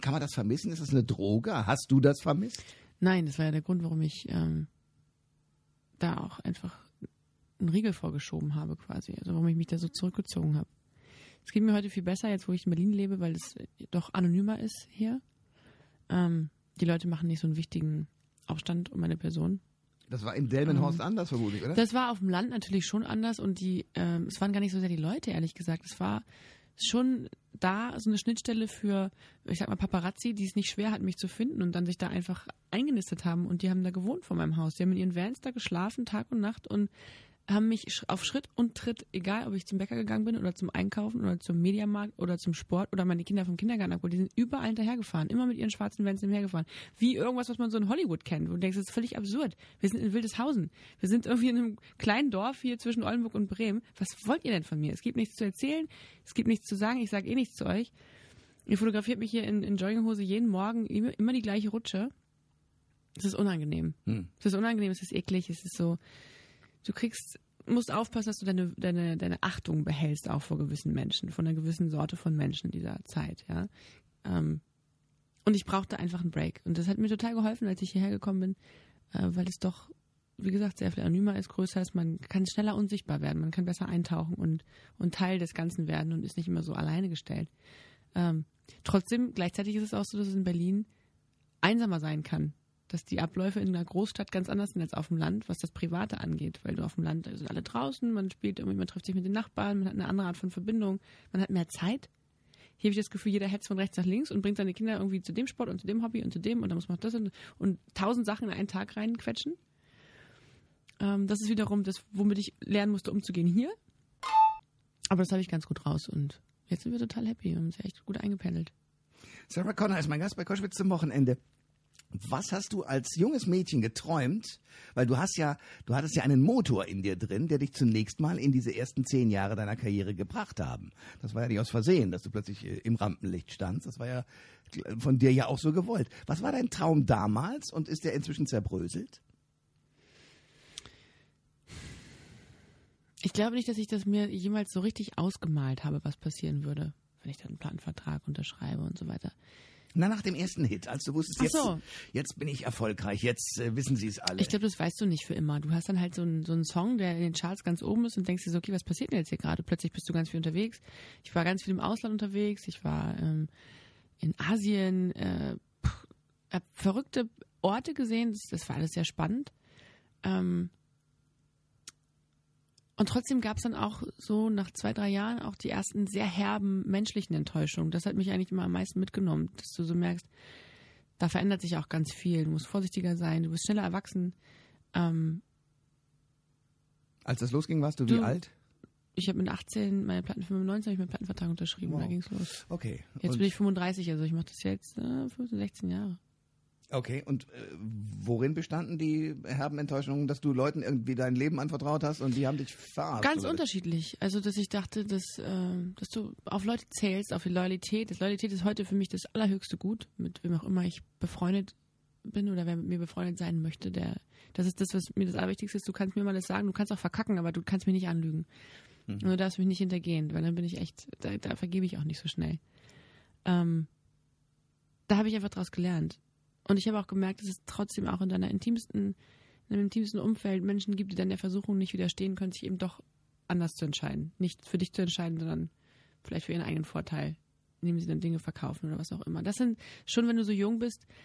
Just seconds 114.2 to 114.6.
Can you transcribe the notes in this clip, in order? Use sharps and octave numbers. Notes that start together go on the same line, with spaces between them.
A5 C6 D#6